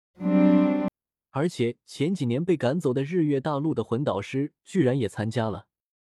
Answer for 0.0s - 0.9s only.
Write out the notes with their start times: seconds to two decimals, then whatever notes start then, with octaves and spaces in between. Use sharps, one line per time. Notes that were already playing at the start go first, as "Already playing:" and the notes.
0.21 F#3 G3 C4 D4